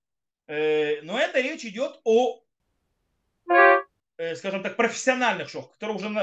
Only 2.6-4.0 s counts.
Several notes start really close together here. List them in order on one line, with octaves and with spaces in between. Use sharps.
F4 C#5 G4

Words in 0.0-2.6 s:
Но это речь идет о